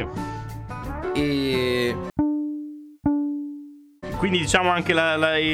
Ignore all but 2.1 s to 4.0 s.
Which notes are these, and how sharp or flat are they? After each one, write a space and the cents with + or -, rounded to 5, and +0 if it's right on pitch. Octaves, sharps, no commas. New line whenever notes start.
D4 +25
D4 -20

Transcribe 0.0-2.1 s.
Sì. E